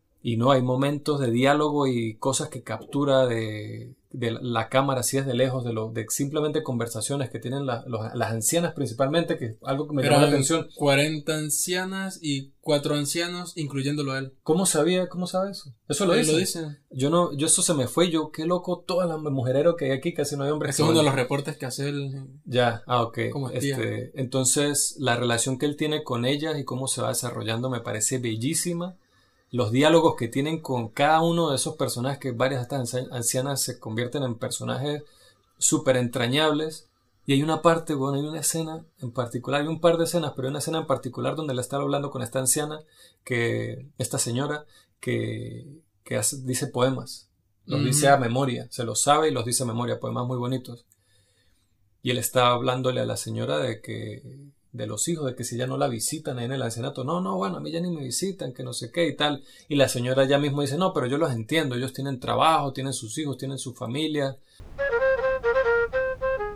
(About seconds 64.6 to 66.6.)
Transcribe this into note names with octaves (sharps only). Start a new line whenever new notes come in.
C#5
A#4
C5
A#4
C5
A#4
C5
A#4
C5
C5
G#4